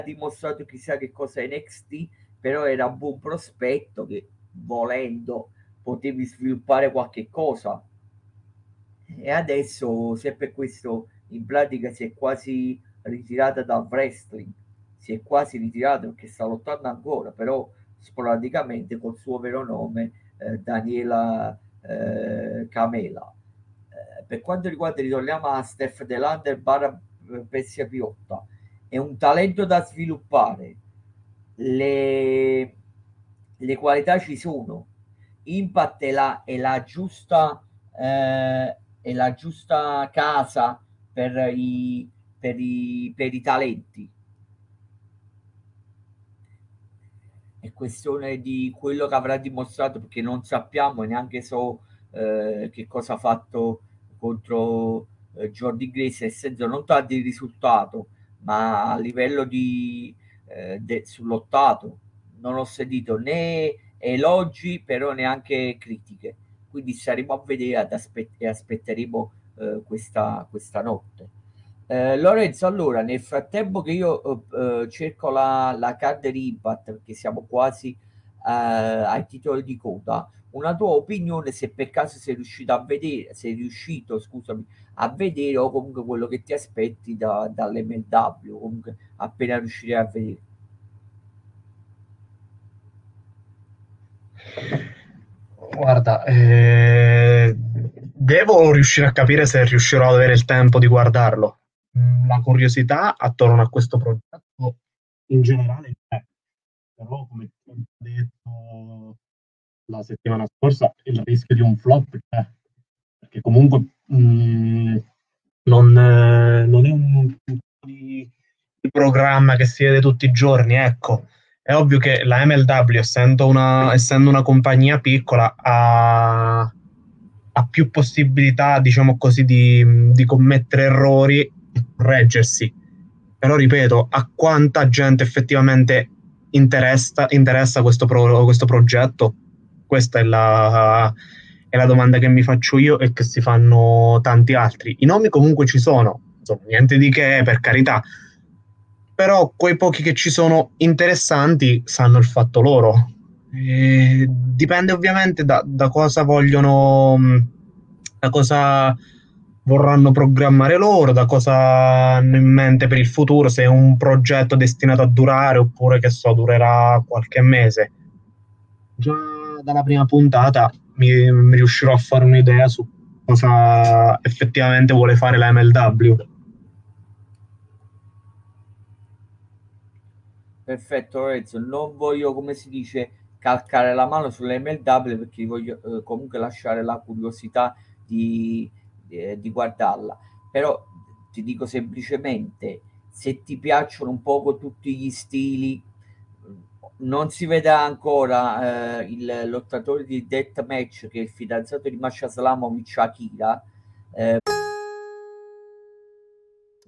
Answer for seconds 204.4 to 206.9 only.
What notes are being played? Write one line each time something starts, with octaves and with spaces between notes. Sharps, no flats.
G#4 G#5